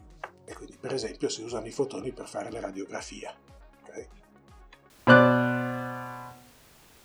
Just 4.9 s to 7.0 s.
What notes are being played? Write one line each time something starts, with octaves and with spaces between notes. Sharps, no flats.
B2 C5 D5 F#6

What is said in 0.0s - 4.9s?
e quindi per esempio si usano i fotoni per fare le radiografie. Okay?